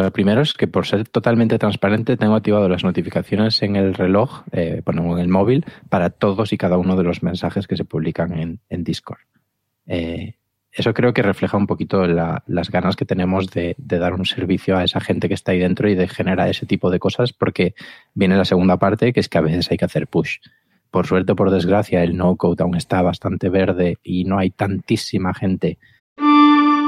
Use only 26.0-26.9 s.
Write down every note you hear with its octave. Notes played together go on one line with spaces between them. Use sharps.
D4 D6